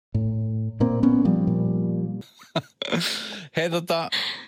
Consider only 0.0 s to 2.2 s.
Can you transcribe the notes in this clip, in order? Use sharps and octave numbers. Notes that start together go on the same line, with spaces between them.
A2
A#2 A#3 C4
B3 C#4
F3 G3
A#2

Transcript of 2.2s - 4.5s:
Hei tota,